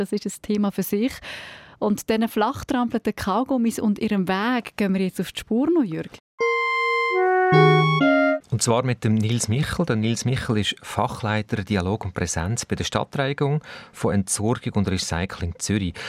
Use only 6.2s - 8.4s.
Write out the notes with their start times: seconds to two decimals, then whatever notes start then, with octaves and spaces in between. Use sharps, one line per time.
6.41 A#4 C6
7.10 F#4
7.52 D#3 G4 G#4 C#6
8.01 C#4 D#5 F5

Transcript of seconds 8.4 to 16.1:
Und zwar mit dem Nils Michel. Der Nils Michel ist Fachleiter Dialog und Präsenz bei der Stadtreinigung von Entsorgung und Recycling Zürich.